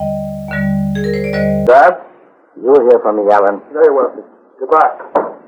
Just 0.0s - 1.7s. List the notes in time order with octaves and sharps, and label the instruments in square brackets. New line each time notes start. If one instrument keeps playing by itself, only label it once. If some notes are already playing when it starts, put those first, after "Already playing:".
Already playing: [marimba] D#2 D3 G3 D#5 G5
D#2 D3 G3
G#4
A#4
C5
D5
D#2 D3 G3 C5 D#5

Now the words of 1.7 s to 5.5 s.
Graff. You'll hear from me, Alan. Very well, sir. Goodbye.